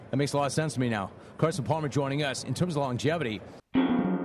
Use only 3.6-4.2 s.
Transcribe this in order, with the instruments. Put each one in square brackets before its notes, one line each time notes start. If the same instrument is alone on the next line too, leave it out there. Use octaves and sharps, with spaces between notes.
[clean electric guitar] F2 C#3 F3 [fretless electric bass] C4
[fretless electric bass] B3
G3
F#3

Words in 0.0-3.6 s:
that makes a lot of sense to me now. Carson Palmer joining us. In terms of longevity,